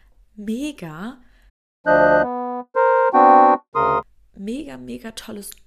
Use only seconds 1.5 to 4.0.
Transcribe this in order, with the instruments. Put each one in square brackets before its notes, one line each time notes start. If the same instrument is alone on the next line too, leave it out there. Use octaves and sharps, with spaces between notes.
[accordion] D2 F3 D4 D#5 F#6 G6
B3
A#4 C5
B3 C4 D4 F#4 G5
D2 C#3 A#4 C6 D#6